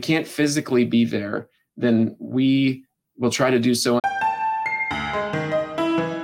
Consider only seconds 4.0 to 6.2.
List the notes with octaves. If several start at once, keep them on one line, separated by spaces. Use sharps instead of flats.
G5
A5
C7
D2
G#3
D#3
D#5
E4
E3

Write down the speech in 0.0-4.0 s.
can't physically be there then we will try to do so